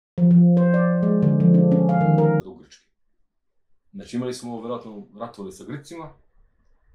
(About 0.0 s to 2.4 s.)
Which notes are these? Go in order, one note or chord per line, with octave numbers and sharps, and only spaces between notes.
F3
F3
C5
D5
G#3
D3
F3
D4
C#4
F5
D#3
A#4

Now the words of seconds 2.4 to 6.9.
do Grčke. Znači imali smo verovatno ratovali sa Grcima,